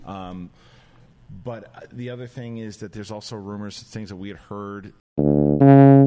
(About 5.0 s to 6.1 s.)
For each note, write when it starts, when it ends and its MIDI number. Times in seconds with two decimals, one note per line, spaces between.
5.18 5.55 38
5.60 6.04 49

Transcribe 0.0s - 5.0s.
Um, but the other thing is that there's also rumors, things that we had heard.